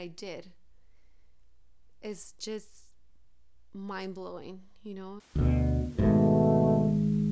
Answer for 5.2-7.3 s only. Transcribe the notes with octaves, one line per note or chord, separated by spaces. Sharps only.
D2 B2
G#1 G#2 B2 A3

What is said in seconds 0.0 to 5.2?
I did. Is just mind blowing, you know,